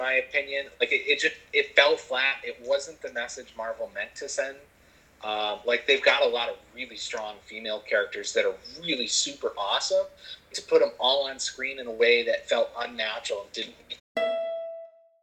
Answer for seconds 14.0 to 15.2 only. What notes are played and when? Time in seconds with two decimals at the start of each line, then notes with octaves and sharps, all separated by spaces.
14.17 E5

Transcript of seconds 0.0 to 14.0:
my opinion. Like it, it just it fell flat. It wasn't the message Marvel meant to send. Um, like they've got a lot of really strong female characters that are really super awesome. To put them all on screen in a way that felt unnatural and didn't make